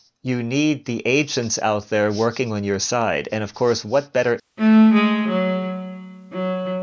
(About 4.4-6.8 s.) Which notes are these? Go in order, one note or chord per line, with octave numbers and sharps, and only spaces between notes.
A3
G#3
F#3
F#3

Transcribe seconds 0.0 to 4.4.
You need the agents out there working on your side, and of course, what better